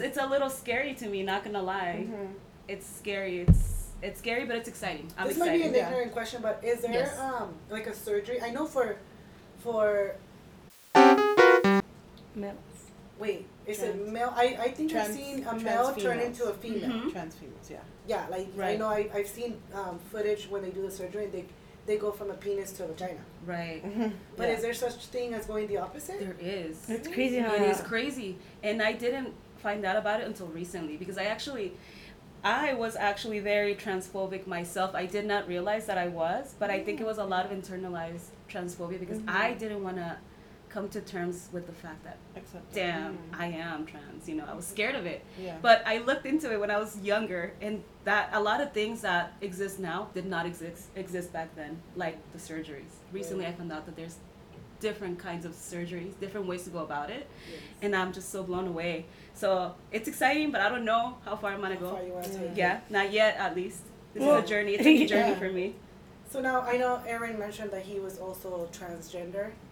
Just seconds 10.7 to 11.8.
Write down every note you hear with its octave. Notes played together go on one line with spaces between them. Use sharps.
C4 C#4 G4 F#5 A5
G#4
F4 F#4 A#4 B4
G3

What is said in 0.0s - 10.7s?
It's it's a little scary to me. Not gonna lie. Mhm. It's scary. It's it's scary, but it's exciting. I'm this might be excited. an yeah. ignorant question, but is there Yes. um like a surgery? I know for for